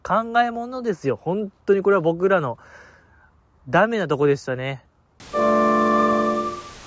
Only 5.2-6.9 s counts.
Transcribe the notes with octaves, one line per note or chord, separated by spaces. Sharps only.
G2 D3 A3 F4 D5 D6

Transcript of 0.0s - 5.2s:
考え物ですよ。本当にこれは僕らのダメなとこでしたね。